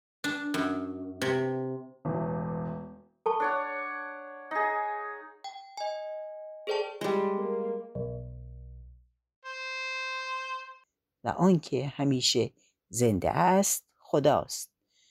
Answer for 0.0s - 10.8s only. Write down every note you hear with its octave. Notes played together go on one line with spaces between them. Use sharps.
D4
F#2
C3
E1 A1 E2
A4 A5 C#6
D4 C#5 F#5
D#4 G#4
G5
D#5 G#5
G#4 A4 C5 D5 G5 A5
G3 G#3
A#3
B1
C5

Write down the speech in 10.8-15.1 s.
و آنکه همیشه زنده است خداست.